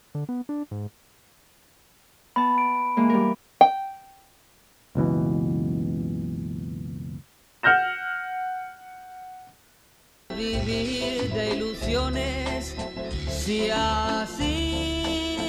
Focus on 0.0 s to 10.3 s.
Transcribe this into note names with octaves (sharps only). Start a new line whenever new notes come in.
D3
B3
D4
G#2
B3 A5 B5
D7
E3 G#3 A#3
G3 A#4
G5
F#1 C#2 B2 E3
F#5 F6 G6 A#6 E7